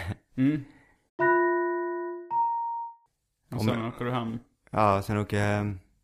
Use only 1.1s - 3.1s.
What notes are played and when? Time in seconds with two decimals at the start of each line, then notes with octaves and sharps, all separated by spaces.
1.19 F4 E5 B5 F#6 A#6
2.31 A#5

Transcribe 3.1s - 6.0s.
Och sen åker du hem. Ja, sen åker jag hem.